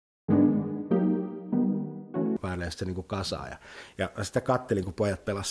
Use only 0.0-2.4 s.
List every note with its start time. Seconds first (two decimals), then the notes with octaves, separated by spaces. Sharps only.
0.28 G#2 D#3 G#3 B3 D4
0.91 F#3 A#3 D#4 G4
1.52 D#3 G3 B3
2.14 E3 A3 C#4 F#4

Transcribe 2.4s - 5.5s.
päälle, ja sitten se niin kuin kasaa. Ja, ja sitä kattelin, kun pojat pelas